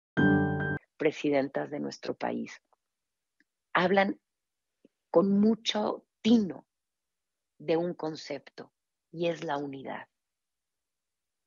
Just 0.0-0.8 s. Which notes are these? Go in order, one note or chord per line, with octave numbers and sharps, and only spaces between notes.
F#2 D3 G3 G6
G6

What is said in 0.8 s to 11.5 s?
presidentas de nuestro país, hablan con mucho tino de un concepto y es la unidad.